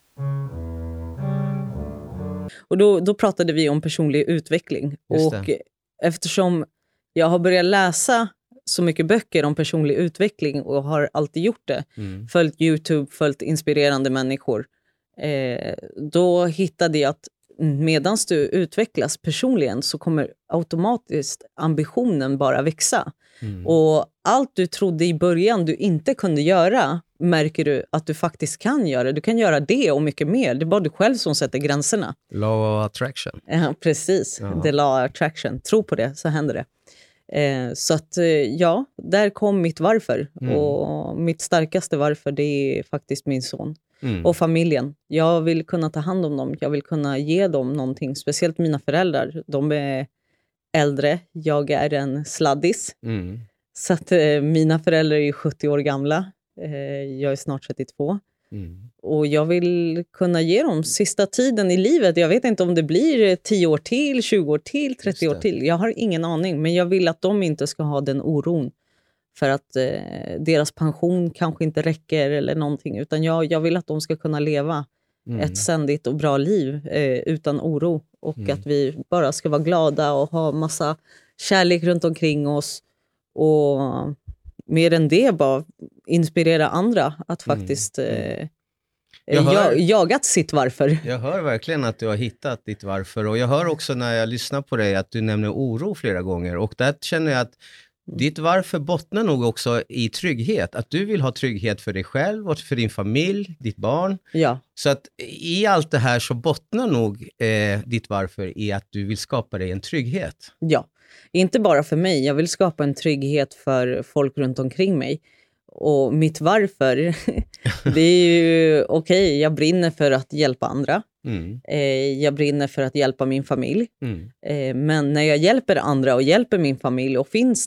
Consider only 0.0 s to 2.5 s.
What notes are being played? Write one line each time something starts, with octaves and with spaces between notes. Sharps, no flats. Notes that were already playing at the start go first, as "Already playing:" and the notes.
C#3
E2
C#3 G3
G#1 D2
F#2 D3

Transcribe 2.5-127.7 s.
Och då, då pratade vi om personlig utveckling. Just och det. eftersom jag har börjat läsa så mycket böcker om personlig utveckling och har alltid gjort det, mm. följt YouTube, följt inspirerande människor, eh, då hittade jag att medan du utvecklas personligen så kommer automatiskt ambitionen bara växa. Mm. Och allt du trodde i början du inte kunde göra märker du att du faktiskt kan göra. Du kan göra det och mycket mer. Det är bara du själv som sätter gränserna. Law of attraction. Ja, precis. Ja. The law of attraction. Tro på det så händer det. Eh, så att eh, ja, där kom mitt varför. Mm. Och mitt starkaste varför det är faktiskt min son. Mm. Och familjen. Jag vill kunna ta hand om dem. Jag vill kunna ge dem någonting. Speciellt mina föräldrar. De är äldre. Jag är en sladdis. Mm. Så att eh, mina föräldrar är 70 år gamla. Eh, jag är snart 32. Mm. Och jag vill kunna ge dem sista tiden i livet. Jag vet inte om det blir 10 år till, 20 år till, 30 år till. Jag har ingen aning. Men jag vill att de inte ska ha den oron för att eh, deras pension kanske inte räcker eller någonting. Utan jag, jag vill att de ska kunna leva mm. ett sändigt och bra liv eh, utan oro. Och mm. att vi bara ska vara glada och ha massa kärlek runt omkring oss. Och mer än det, bara inspirera andra att mm. faktiskt mm. eh, hör, jagat sitt varför. Jag hör verkligen att du har hittat ditt varför och jag hör också när jag lyssnar på dig att du nämner oro flera gånger och där känner jag att ditt varför bottnar nog också i trygghet. Att du vill ha trygghet för dig själv och för din familj, ditt barn. Ja. Så att i allt det här så bottnar nog eh, ditt varför i att du vill skapa dig en trygghet. Ja, inte bara för mig. Jag vill skapa en trygghet för folk runt omkring mig. Och mitt varför, det är ju okej, okay, jag brinner för att hjälpa andra. Mm. Eh, jag brinner för att hjälpa min familj. Mm. Eh, men när jag hjälper andra och hjälper min familj och finns